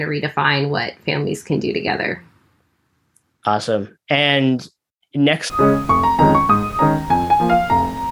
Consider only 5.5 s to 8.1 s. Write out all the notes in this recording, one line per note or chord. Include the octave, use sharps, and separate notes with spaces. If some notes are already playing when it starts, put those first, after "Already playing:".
Already playing: D#6
C#3 G#3 C#4
F1 C#6
A#5
F2 D#3 G#3 C#4 A#5
C#6
G#2 D#6
D#3 G#3 C#4 A#5
F2 G#5
G#5
F3 A#3
F5
F1 A#5